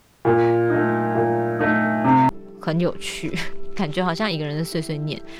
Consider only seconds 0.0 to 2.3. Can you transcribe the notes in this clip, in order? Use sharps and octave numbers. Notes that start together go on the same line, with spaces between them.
A#2
A3 D#4
A#2
A3 D#4
C3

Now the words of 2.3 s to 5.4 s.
很有趣，感觉好像一个人的碎碎念，